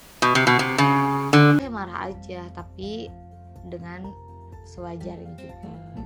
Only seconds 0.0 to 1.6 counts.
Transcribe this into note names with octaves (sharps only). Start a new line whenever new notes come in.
B2
C3
B2
C3
C#3
D3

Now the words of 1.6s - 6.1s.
ya marah aja. Tapi dengan sewajarnya juga.